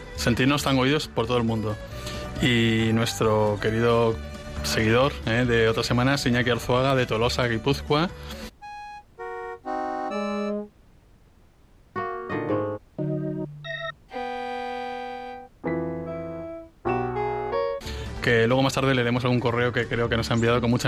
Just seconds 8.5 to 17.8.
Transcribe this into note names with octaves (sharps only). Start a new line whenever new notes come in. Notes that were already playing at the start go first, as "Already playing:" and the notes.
G#5
F#4 A#4
C4 D#4 F#4
G#3 D5 E6
A#3 F#4
A#2 D3 D#3 D#5
G#2 G#3 A3
D3 F#3 D#4
E5 A#6
B3 G5
F2 E3 B6
E4
B1 F#4 G4 E7
G#4
A#4 C#5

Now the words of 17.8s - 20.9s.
que luego más tarde leeremos algún correo que creo que nos ha enviado con mucha